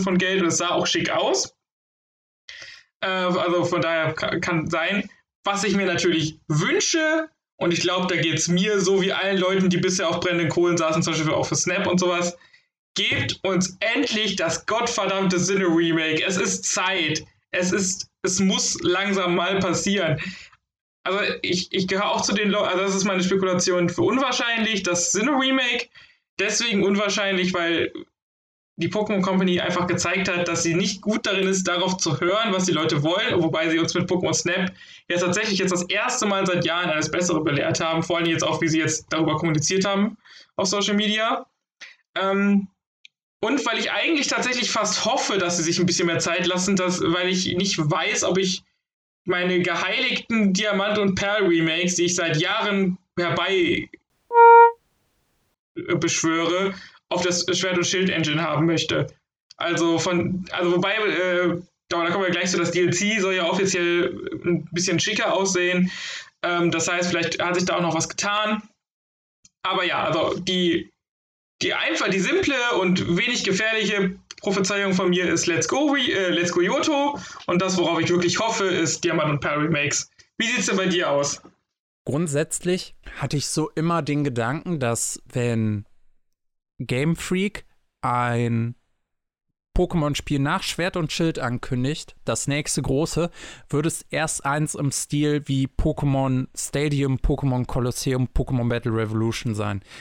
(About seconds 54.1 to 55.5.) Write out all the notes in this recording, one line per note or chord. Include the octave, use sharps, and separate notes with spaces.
A#4